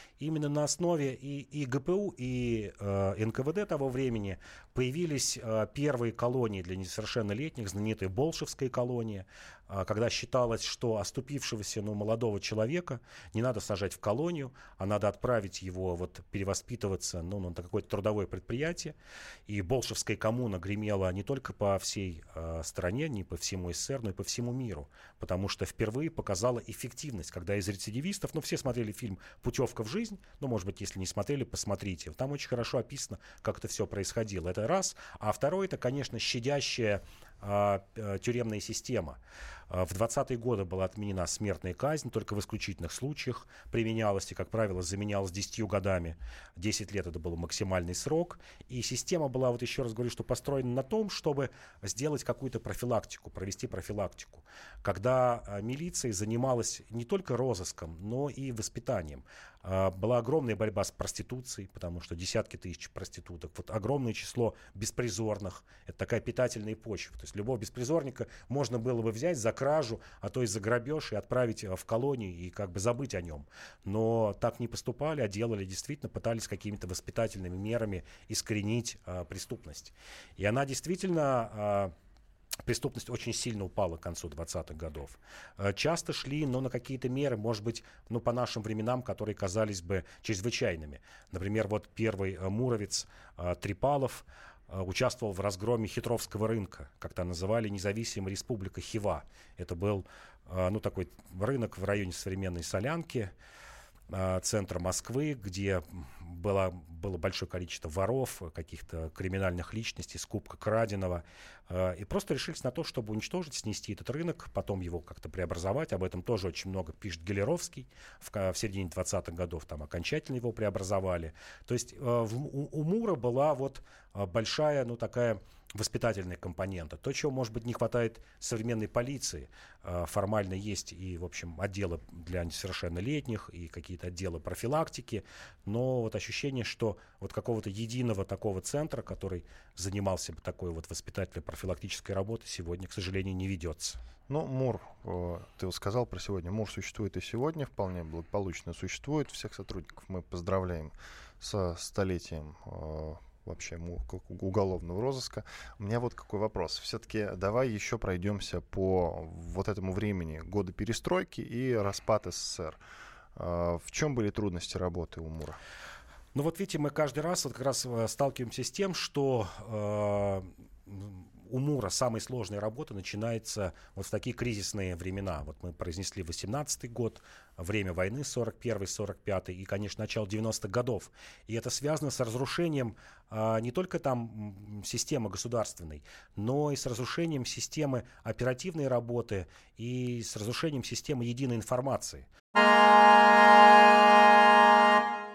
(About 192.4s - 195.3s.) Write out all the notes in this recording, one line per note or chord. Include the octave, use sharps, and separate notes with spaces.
G#3 A#3 G#5 A#5 C6 F6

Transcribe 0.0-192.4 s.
Именно на основе и, и ГПУ, и э, НКВД того времени появились э, первые колонии для несовершеннолетних, знаменитая Болшевская колония, э, когда считалось, что оступившегося ну, молодого человека не надо сажать в колонию, а надо отправить его вот, перевоспитываться ну, на какое-то трудовое предприятие. И Болшевская коммуна гремела не только по всей э, стране, не по всему СССР, но и по всему миру, потому что впервые показала эффективность, когда из рецидивистов, ну, все смотрели фильм «Путевка в жизнь», ну, может быть, если не смотрели, посмотрите. Там очень хорошо описано, как это все происходило. Это раз. А второе, это, конечно, щадящая а, э, тюремная система. А, В 20-е годы была отменена смертная казнь, только в исключительных случаях применялась и, как правило, заменялась 10 годами. 10 лет это был максимальный срок. И система была, вот еще раз говорю, что построена на том, чтобы сделать какую-то профилактику, провести профилактику. Когда а, милиция занималась не только розыском, но и воспитанием. А, Была огромная борьба с проституцией, потому что десятки тысяч проституток. Вот огромное число беспризорных. Это такая питательная почва. То есть любого беспризорника можно было бы взять за кражу, а то и за грабеж и отправить э, в колонию и как бы забыть о нем. Но так не поступали, а делали действительно, пытались какими-то воспитательными мерами искоренить а, преступность. И она действительно а, преступность очень сильно упала к концу 20-х годов. Часто шли, но на какие-то меры, может быть, ну, по нашим временам, которые казались бы чрезвычайными. Например, вот первый муровец Трипалов участвовал в разгроме Хитровского рынка, как то называли независимая республика Хива. Это был, э, ну, такой рынок в районе современной Солянки, э, центра Москвы, где было, было большое количество воров, каких-то криминальных личностей, скупка краденого. Э, И просто решились на то, чтобы уничтожить, снести этот рынок, потом его как-то преобразовать. Об этом тоже очень много пишет Гелеровский. В, в середине 20-х годов там окончательно его преобразовали. То есть э, у, у Мура была вот э, большая, ну такая воспитательная компонента. То, чего, может быть, не хватает современной полиции. Э, Формально есть и, в общем, отделы для несовершеннолетних, и какие-то отделы профилактики. Но вот ощущение, что вот какого-то единого такого центра, который занимался бы такой вот воспитательной профилактической работой, сегодня, к сожалению, не ведется. Ну, МУР, э, ты сказал про сегодня. МУР существует и сегодня, вполне благополучно существует. Всех сотрудников мы поздравляем со столетием э, вообще уголовного розыска. У меня вот какой вопрос. Все-таки давай еще пройдемся по вот этому времени года перестройки и распад СССР. Э, В чем были трудности работы у МУРа? Ну вот видите, мы каждый раз вот как раз э, сталкиваемся с тем, что э, у Мура самая сложная работа начинается вот в такие кризисные времена. Вот мы произнесли 18 год, время войны 41-45 и, конечно, начало 90-х годов. И это связано с разрушением а, не только там системы государственной, но и с разрушением системы оперативной работы и с разрушением системы единой информации.